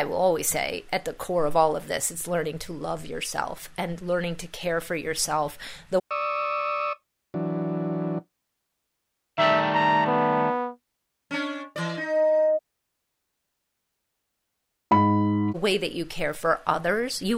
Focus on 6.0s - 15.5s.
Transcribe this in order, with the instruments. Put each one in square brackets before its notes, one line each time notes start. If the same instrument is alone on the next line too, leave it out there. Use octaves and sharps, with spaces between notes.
[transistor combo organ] D5 C#6 D#6 E6
E3 F#3 D4
[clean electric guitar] D#3 G3 A3 [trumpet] E5
[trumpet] A#5
B3
[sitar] C#4 D4
E3 D5
D#4
[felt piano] G#2 B5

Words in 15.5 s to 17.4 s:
way that you care for others. You